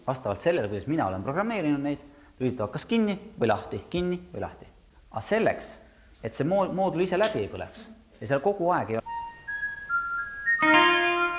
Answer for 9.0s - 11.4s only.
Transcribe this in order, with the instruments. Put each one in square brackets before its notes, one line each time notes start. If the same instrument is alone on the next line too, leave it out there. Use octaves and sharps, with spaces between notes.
[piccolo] A#5
G#6
F6
G#6
A#6
D#6
[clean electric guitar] D#4 [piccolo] F6
[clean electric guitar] F4 [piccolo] G#6
[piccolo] F6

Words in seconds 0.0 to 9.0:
vastavalt sellele, kuidas mina olen programmeerinud neid, lülitavad kas kinni või lahti, kinni või lahti. aga selleks, et see moodul ise läbi ei põleks ja seal kogu aeg ei